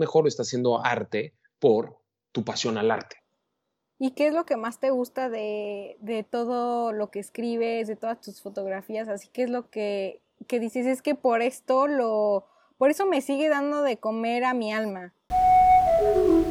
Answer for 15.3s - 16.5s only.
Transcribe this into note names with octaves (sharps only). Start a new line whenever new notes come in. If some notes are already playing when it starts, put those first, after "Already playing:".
F#5
E5
G#4
F#4
E4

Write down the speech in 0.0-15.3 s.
mejor o estás haciendo arte por tu pasión al arte? ¿Y qué es lo que más te gusta de, de todo lo que escribes, de todas tus fotografías? Así que es lo que, que dices, es que por esto lo, por eso me sigue dando de comer a mi alma.